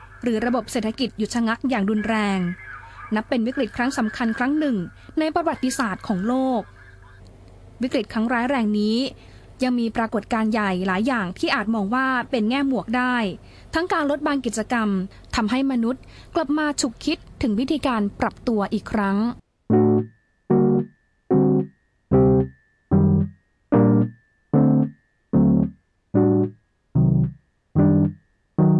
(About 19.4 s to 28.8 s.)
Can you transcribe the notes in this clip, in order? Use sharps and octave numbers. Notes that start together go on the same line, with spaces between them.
A2 A3 D4 F#4
D3 G3 A#3 F#4
D3 G3 C4 F#4
D2 C3 G3 C4 G4
F#2 D#3 G3
A#2 G3 A#3 D4
D3 A3 C4
D#2 D3 F#3 A3 C4
A2 G3 D4 F#4
C2 C3 D#3 F#3
F#2 D#3 G3 D4
D#3 F#3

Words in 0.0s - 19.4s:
หรือระบบเศรษฐกิจหยุดชะงักอย่างรุนแรงนับเป็นวิกฤตครั้งสำคัญครั้งหนึ่งในประวัติศาสตร์ของโลกวิกฤตครั้งร้ายแรงนี้ยังมีปรากฏการณ์ใหญ่หลายอย่างที่อาจมองว่าเป็นแง่หมวกได้ทั้งการลดบางกิจกรรมทำให้มนุษย์กลับมาฉุกคิดถึงวิธีการปรับตัวอีกครั้ง